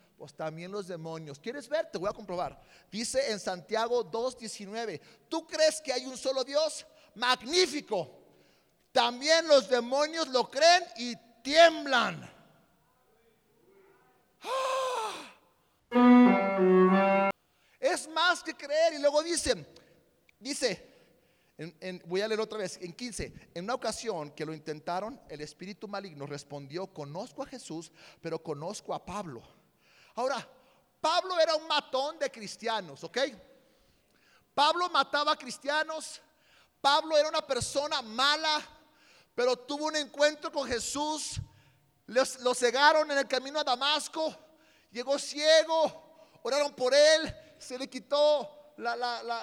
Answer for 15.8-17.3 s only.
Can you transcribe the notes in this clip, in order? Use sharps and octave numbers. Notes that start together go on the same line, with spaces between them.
B3
G3
F#3
G3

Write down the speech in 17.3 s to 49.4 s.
Es más que creer. Y luego dice, dice, voy a leer otra vez, en 15, en una ocasión que lo intentaron, el espíritu maligno respondió, conozco a Jesús, pero conozco a Pablo. Ahora, Pablo era un matón de cristianos, ¿ok? Pablo mataba a cristianos, Pablo era una persona mala, pero tuvo un encuentro con Jesús, lo cegaron en el camino a Damasco, llegó ciego, oraron por él, se le quitó